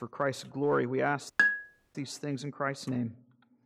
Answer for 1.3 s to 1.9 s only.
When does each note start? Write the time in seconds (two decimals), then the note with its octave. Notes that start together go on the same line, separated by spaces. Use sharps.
1.40 G#6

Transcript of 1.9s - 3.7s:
these things in Christ's name.